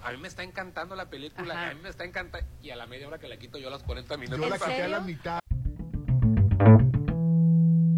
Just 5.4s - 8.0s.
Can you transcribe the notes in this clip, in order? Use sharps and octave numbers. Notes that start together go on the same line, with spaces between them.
C3
D3
E3
D3
C3
A2
G2
F#2
G2
A2
C3
D3
E3